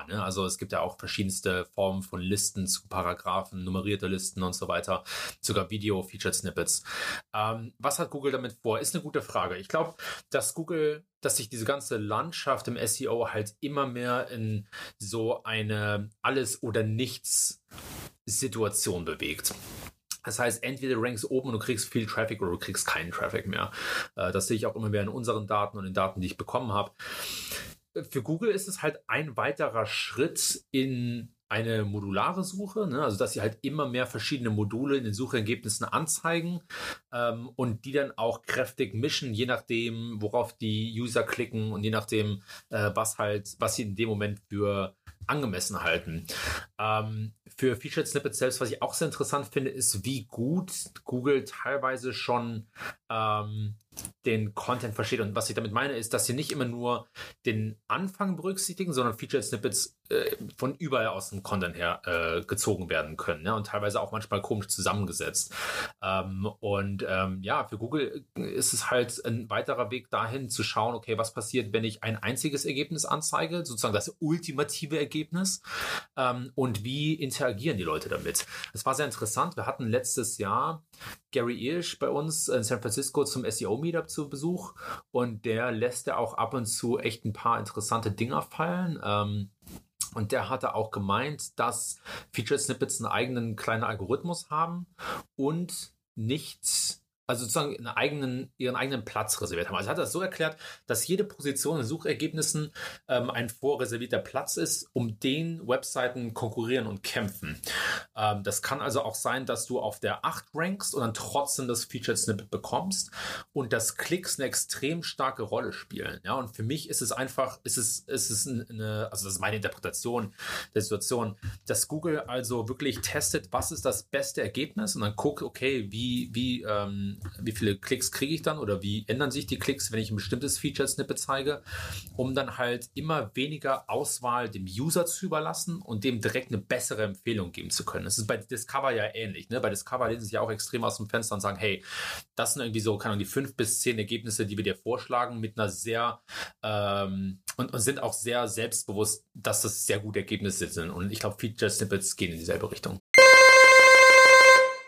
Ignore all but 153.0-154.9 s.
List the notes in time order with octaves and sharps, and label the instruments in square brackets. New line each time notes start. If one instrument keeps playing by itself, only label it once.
[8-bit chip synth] C5 C7